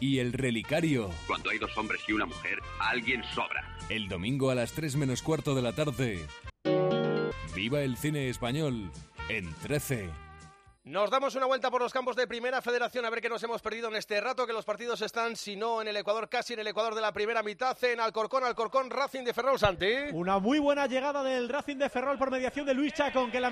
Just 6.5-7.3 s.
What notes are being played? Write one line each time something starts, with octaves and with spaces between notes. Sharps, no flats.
D#3 F#3 F#4
A#3 A#4
G#3
F5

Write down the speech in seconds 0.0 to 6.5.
y el Relicario. Cuando hay dos hombres y una mujer, alguien sobra. El domingo a las 3 menos cuarto de la tarde.